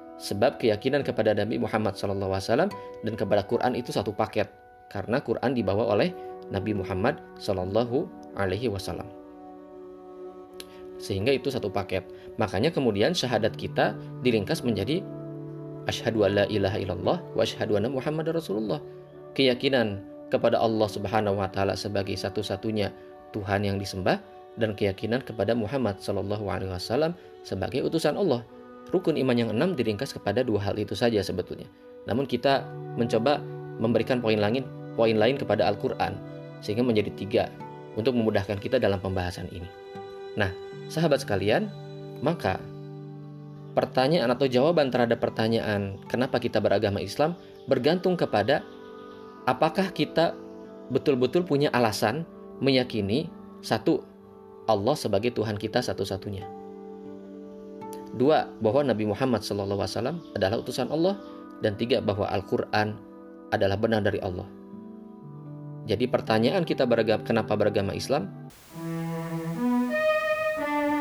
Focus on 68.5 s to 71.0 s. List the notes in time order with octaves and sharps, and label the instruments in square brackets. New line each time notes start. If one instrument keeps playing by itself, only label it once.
[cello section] E3
B3
D#5
D4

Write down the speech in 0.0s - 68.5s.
Sebab keyakinan kepada Nabi Muhammad SAW dan kepada Quran itu satu paket, karena Quran dibawa oleh Nabi Muhammad Shallallahu Alaihi Wasallam. Sehingga itu satu paket. Makanya kemudian syahadat kita diringkas menjadi asyhadu alla ilaha illallah wa asyhadu anna Muhammad Rasulullah. Keyakinan kepada Allah Subhanahu wa taala sebagai satu-satunya Tuhan yang disembah dan keyakinan kepada Muhammad Shallallahu alaihi wasallam sebagai utusan Allah. Rukun iman yang enam diringkas kepada dua hal itu saja sebetulnya. Namun kita mencoba memberikan poin lain, poin lain kepada Al-Qur'an sehingga menjadi tiga untuk memudahkan kita dalam pembahasan ini. Nah, sahabat sekalian, maka pertanyaan atau jawaban terhadap pertanyaan kenapa kita beragama Islam bergantung kepada apakah kita betul-betul punya alasan meyakini satu Allah sebagai Tuhan kita satu-satunya. Dua, bahwa Nabi Muhammad SAW adalah utusan Allah. Dan tiga, bahwa Al-Quran adalah benar dari Allah. Jadi pertanyaan kita beragam, kenapa beragama Islam,